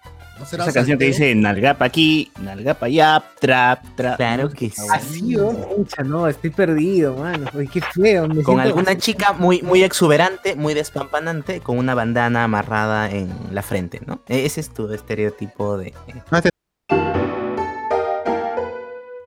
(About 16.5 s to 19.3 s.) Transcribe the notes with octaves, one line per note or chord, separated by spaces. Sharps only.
F1 D#3 F4 F5 A5 E7
A1 B2 B3 D4 E4
A4
A#4 D#5 F5 G5
A#3 E4 A4 A#4 F5 G5
B4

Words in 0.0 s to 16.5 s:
¿No será Esa canción que salteo? dice nalga pa' aquí, nalga pa' allá, trap, trap. Claro que sí. Así. Pucha, no, estoy perdido, mano. Oye, qué feo. Me Con alguna chica muy, muy exuberante, muy despampanante, con una bandana amarrada en la frente, ¿no? E- Ese es tu estereotipo de... Ah, de